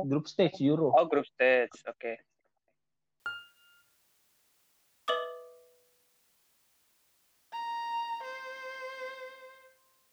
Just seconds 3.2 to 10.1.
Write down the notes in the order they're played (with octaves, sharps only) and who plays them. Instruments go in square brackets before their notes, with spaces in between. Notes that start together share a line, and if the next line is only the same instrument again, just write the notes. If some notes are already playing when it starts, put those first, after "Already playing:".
[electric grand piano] F6
[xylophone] B4 D#5 E5 D6 D#6
[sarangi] A#5
C5